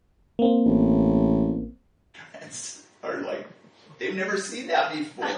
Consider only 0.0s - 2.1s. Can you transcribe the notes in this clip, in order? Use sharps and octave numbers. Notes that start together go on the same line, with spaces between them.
A#3 C4
A1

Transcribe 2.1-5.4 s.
parents are like, they've never seen that before.